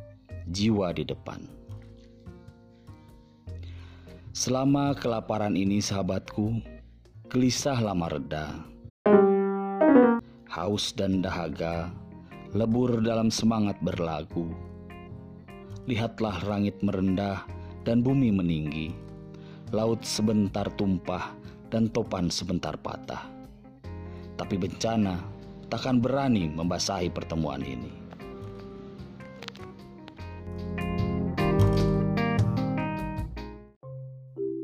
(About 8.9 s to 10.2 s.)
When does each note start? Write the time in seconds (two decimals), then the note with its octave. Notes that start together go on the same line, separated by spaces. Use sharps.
9.06 G#3
9.12 G3
9.81 D#4
9.88 C#4
9.95 B3
10.02 A#3